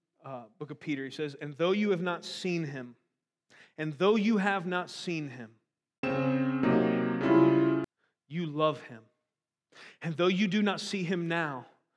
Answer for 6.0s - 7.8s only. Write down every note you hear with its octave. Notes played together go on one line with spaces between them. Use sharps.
C#3 C4 E7
C3 F#3 A#3 D#4
C#3 G3 E4 F4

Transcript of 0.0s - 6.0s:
uh, book of Peter. He says, And though you have not seen him, and though you have not seen him,